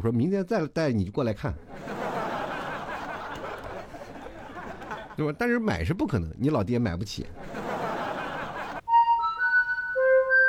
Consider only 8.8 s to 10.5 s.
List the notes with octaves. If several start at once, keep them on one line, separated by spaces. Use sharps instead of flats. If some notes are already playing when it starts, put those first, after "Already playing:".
A#5
E6
F#6
C5
G6